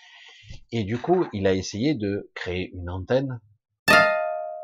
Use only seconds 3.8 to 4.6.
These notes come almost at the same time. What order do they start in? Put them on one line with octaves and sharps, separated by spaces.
A5 D#5 F5